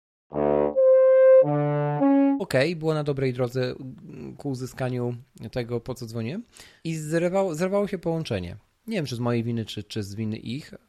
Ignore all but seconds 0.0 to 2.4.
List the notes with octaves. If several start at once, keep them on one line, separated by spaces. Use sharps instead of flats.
D2
C5
D3
C#4